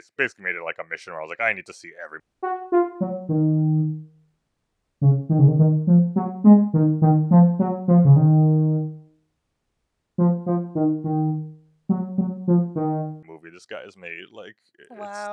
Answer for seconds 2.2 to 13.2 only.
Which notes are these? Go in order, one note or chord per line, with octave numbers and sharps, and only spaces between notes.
F#4
F4
F#3
D#3
C#3
D#3
C#3
D#3
D#3
F3
F#3
G#3
D#3
D#3
F3
F#3
F3
C#3
D#3
F3
F3
D#3
D#3
F#3
F#3
F3
D#3